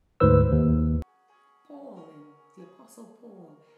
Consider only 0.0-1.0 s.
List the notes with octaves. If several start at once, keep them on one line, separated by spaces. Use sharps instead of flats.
D2 G#2 B4 C5 E6
D#2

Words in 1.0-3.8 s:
Paul and the Apostle Paul